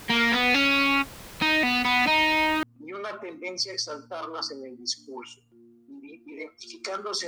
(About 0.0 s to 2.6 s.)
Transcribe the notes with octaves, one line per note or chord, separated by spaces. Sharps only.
A#3
B3
C#4
D#4
B3
B3
D#4